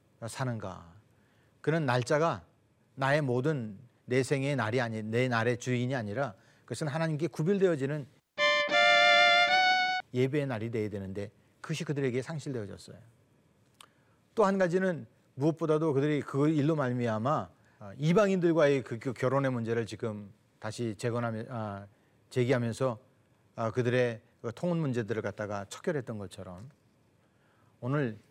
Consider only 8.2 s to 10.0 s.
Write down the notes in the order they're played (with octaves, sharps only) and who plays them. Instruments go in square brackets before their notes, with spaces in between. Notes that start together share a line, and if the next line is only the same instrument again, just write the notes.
[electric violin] D5 C6
D5 F5
F#5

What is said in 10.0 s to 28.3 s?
예배의 날이 되어야 되는데 그것이 그들에게 상실되어졌어요. 또한 가지는 무엇보다도 그들이 그 일로 말미암아 아, 이방인들과의 그, 그 결혼의 문제를 지금 다시 재건하며 아, 제기하면서 아, 그들의 그 통혼 문제들을 갖다가 척결했던 것처럼 오늘